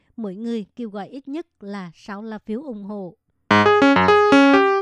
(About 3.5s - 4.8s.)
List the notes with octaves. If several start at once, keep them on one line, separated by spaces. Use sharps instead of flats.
G#2
G#4
C#4
F#2
G#4
C#4
G4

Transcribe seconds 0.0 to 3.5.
Mỗi người kêu gọi ít nhất là 6 lá phiếu ủng hộ.